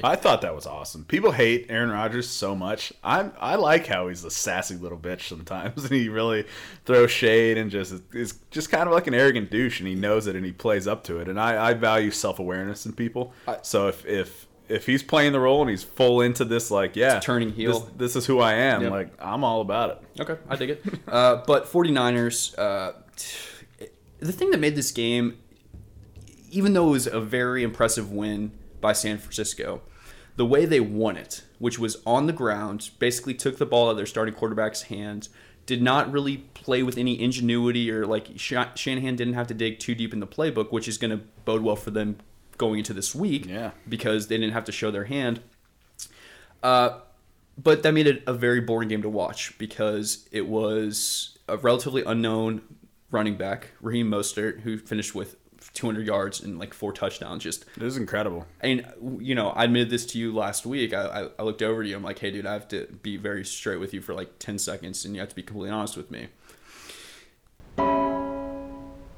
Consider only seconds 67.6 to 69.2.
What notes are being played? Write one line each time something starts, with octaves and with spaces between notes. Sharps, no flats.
C#4 G4 E5 B5